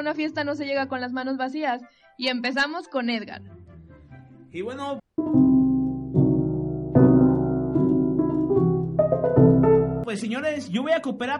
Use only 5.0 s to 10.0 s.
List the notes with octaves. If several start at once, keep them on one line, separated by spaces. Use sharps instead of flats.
E4
D#4
C2 C3 D#3 F#3 C4
C2 C3 D#3 F#3
C2 C3 D#3 F#3 B3
C4
C2 C3 D#3 F#3 E4
E4
D#4
G4
C2 C3 E3 F#4
D#5
C5
B4
C2 C3 E3 A4
A4